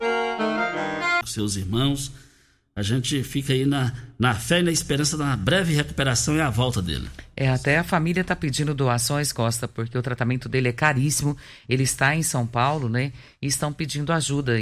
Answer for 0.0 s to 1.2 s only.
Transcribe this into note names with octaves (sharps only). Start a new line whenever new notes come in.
A#3 C#4 F#4 A#4
D#3 A3
F3 F4 A#4 D#5 F5
G2 D#3
F4